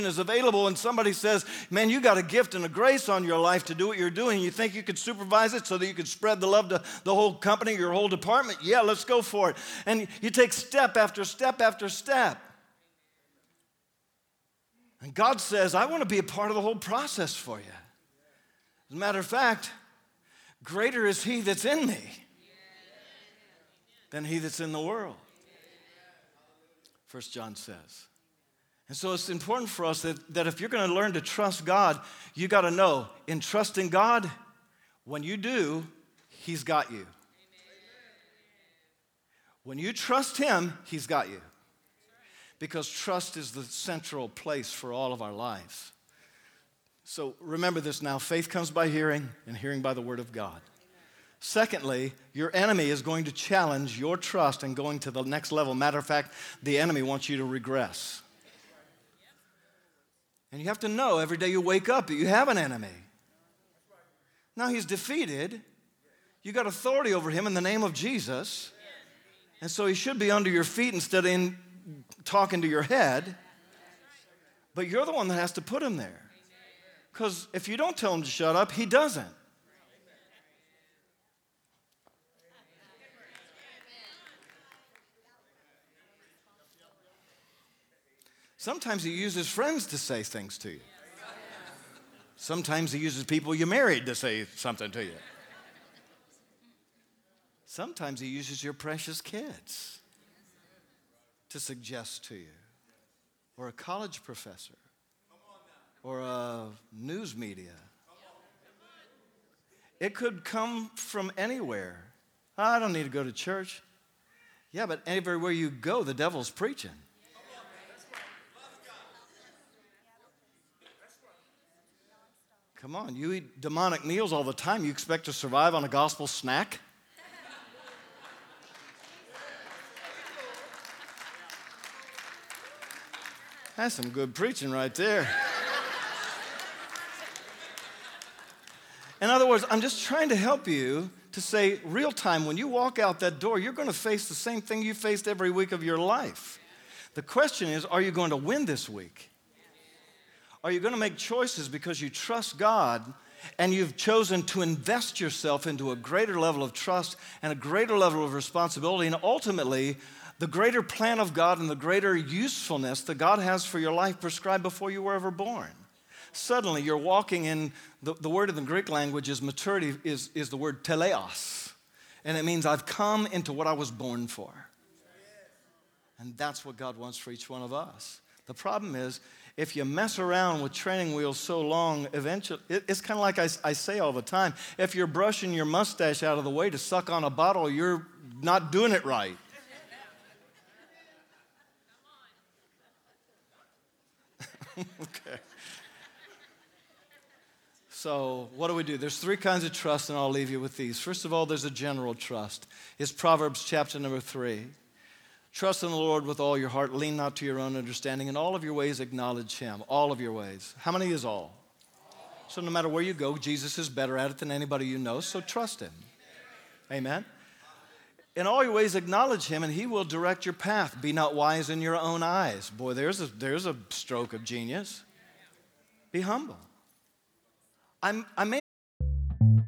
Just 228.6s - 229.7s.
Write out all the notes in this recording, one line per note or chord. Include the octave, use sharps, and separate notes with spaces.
C#2
A2